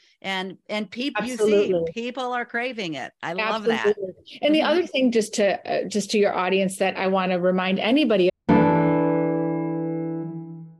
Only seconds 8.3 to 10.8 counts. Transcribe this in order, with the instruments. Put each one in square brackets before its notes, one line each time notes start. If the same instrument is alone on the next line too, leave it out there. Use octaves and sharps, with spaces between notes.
[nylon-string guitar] E3 D4 A4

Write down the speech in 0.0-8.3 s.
And, and people, you see, Absolutely. people are craving it. I love that. And the Mhm. other thing, just to uh, just to your audience, that I want to remind anybody